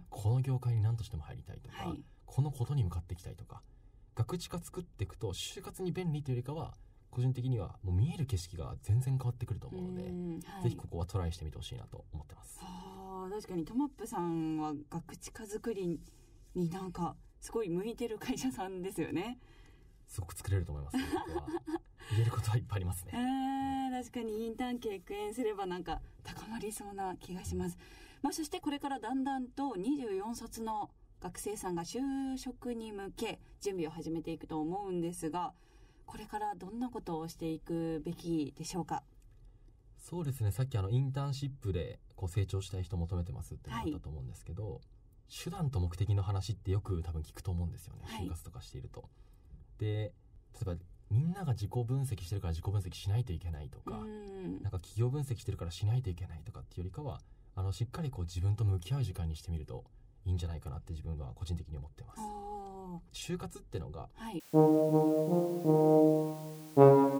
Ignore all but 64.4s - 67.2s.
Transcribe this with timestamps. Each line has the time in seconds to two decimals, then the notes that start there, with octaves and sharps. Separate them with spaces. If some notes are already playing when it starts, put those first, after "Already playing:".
64.54 D#3
64.90 D#3
65.28 F3
65.65 D#3
66.77 C#3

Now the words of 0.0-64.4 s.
この業界に何としても入りたいとか、はい。このことに向かっていきたいとか学知化作っていくと就活に便利というよりかは個人的にはもう見える景色が全然変わってくると思うので、うんはいぜひここはトライしてみてほしいなと思ってます。あー確かにトマップさんは学知化作りになんかすごい向いてる会社さんですよね。すごく作れると思います、ね、ここは言えることはいっぱいありますえね。ー、確かにインターン経験すればなんか高まりそうな気がします。まあそしてこれからだんだんと24卒の学生さんが就職に向け準備を始めていくと思うんですが、これからどんなことをしていくべきでしょうか？そうですね。さっきあのインターンシップでこう成長したい人求めてますってのがあったと思うんですけど、手段と目的の話ってよく多分聞くと思うんですよね。はい。就活とかしていると。で例えばみんなが自己分析してるから自己分析しないといけないとか、うん。なんか企業分析してるからしないといけないとかっていうよりかはあのしっかりこう自分と向き合う時間にしてみるといいんじゃないかなって自分は個人的に思ってます。就活ってのがはい。